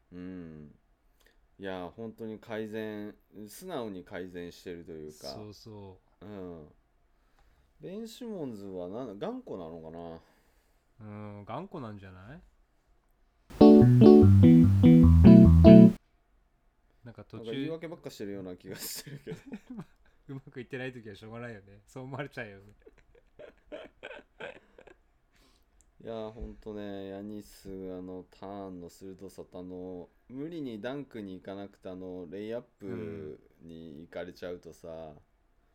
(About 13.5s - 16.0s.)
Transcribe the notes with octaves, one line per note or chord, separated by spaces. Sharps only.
A3 D4 F#4
B2
A3 D4 F#4
G2
E3 B3
G2
E3 B3
E2
B2 F#3 A3 E4
E2
B2 F#3 A3 E4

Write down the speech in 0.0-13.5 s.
うん。いや本当に改善素直に改善してるというか。そうそう。ん。ベン・シモンズはなん頑固なのかな？ううん頑固なんじゃない？